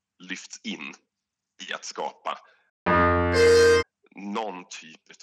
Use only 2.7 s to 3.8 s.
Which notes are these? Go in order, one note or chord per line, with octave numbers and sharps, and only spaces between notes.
F2
D#4 A#4 C5